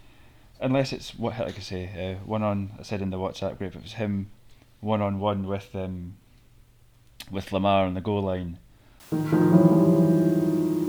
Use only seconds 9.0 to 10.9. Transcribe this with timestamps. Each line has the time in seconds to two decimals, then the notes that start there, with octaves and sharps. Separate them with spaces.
9.12 D#3
9.32 D#3 F3
9.52 E3 F#3
9.71 F3 G3
9.90 E3 F#3